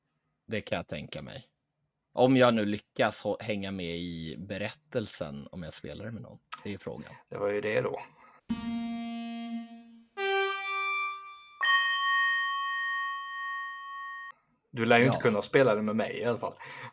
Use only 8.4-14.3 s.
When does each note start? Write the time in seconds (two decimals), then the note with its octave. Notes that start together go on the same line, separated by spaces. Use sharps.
8.50 A#3
10.18 G4
10.50 D6
11.61 C#6 A#6 G7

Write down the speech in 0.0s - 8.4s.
Det kan jag tänka mig. Om jag nu lyckas hänga med i berättelsen om jag spelar det med någon. Det är frågan. Det var ju det då.